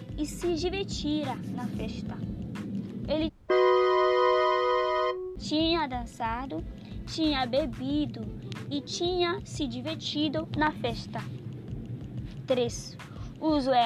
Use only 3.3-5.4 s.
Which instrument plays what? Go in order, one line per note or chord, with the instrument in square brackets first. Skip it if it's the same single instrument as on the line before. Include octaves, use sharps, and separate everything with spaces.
[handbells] F#4 [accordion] B4 D#5 C6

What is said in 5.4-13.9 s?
tinha dançado, tinha bebido e tinha se divertido na festa. 3. Uso é